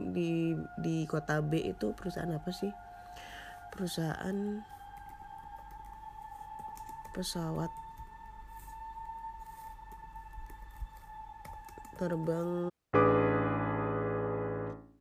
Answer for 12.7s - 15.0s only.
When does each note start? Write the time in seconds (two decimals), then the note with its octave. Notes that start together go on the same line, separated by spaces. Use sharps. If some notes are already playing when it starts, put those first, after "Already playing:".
12.93 A1 D4 G#4 B4 D6 D#6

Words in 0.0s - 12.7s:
di, di kota B itu perusahaan apa sih? Perusahaan pesawat terbang